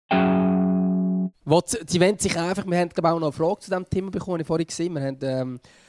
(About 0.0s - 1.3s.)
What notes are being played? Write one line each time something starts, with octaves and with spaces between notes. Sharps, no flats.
F#3 C#4 F#4 G#4 E5 G5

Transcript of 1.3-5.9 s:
Sie wollen sich einfach, wir haben glaube auch noch eine Frage zu diesem Thema bekommen, ich vorhin gesehen, wir haben ähm,